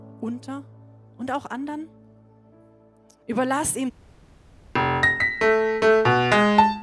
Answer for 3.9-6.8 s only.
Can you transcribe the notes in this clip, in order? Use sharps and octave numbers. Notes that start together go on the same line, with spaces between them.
F1
A#6
B6
A3
A3
B2
G#3
A5